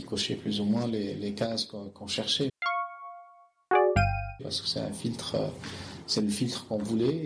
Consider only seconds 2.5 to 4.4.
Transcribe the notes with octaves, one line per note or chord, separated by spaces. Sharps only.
F5 C#6
F#4 G#4 D5
G1 F5 G5 D#7